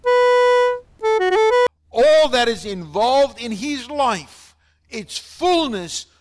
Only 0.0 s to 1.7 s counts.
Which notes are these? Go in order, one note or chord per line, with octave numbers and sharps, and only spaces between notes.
B4
A4
F#4
F#4
A4
B4